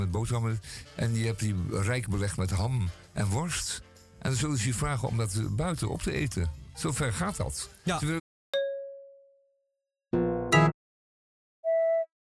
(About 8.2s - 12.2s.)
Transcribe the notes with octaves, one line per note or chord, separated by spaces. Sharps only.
C#5
A#1 B3 F4
A#1 D#3 E4 G#4 E6 B6 E7 F7
E5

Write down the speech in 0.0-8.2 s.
met boterhammen en je hebt die rijk belegd met ham en worst. En dan zullen ze je vragen om dat buiten op te eten. Zover gaat dat. Ja. Ze willen